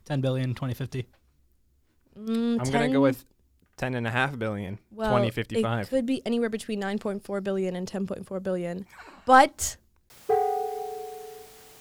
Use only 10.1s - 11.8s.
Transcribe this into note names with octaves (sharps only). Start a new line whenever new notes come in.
G#4 A4 F#5 G5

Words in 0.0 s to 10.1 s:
10 billion 2050. Mm, I'm going to go with 10 go with 10.5 billion, Well, 2055. It could be anywhere between 9.4 billion and 10.4 billion. But